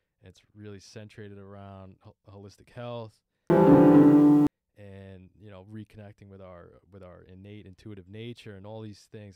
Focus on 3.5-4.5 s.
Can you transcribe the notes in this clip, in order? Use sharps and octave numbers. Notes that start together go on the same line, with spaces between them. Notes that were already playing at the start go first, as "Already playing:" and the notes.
Already playing: E3 F3 G3
D3
D3